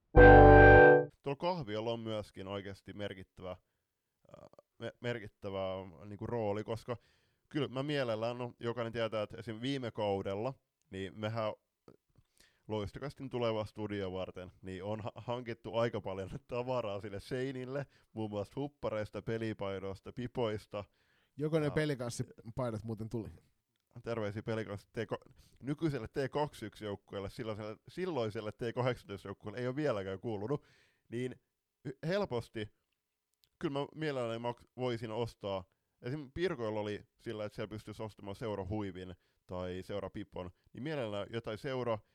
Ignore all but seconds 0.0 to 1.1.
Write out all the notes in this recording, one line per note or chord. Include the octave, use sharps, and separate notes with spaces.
G1 B2 D3 G5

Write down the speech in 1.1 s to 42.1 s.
tuolla kahviolla on myöskin oikeasti merkittävä, me, merkittävä niinku rooli, koska kyllä mä mielellään, no, jokainen tietää, että esim. viime kaudella, niin mehän loistakastin tulevaa studio varten, niin on ha- hankittu aika paljon tavaraa sille seinille, muun muassa huppareista, pelipaidoista, pipoista, Joko ne pelikanssipaidat muuten tuli? terveisiä pelikanssa T- nykyiselle T21-joukkueelle, silloiselle, silloiselle T18-joukkueelle ei ole vieläkään kuulunut, niin helposti, kyllä mä mielelläni voisin ostaa, esim. Pirkoilla oli sillä, että siellä pystyisi ostamaan seurahuivin tai seurapipon, niin mielellään jotain seura,